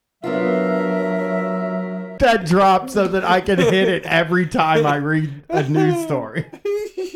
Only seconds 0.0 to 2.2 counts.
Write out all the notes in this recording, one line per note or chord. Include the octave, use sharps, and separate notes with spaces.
F#3 B3 D4 F4 A#4 E5